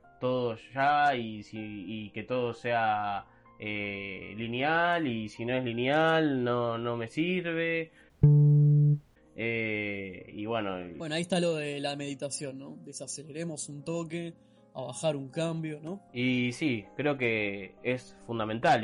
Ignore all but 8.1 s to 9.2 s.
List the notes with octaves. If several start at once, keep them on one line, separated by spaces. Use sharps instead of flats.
D3